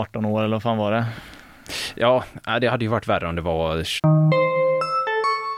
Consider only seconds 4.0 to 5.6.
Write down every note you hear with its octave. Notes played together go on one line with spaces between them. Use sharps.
D#3
C5
E6
A4
C#6